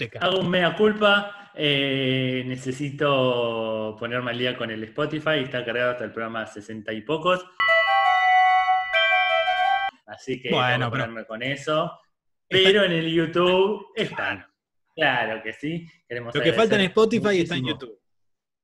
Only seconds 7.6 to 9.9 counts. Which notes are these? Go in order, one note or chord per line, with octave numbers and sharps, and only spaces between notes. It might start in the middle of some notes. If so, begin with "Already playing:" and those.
Already playing: C#6 E6 B6 F#7
E5
G5
F#5
E5 G6 D7 G7
F#5
E5
F#5
F#5
G5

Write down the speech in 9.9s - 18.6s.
Así que bueno, voy a ponerme con eso. Pero en el YouTube están. Claro que sí. Lo que falta en Spotify está en YouTube.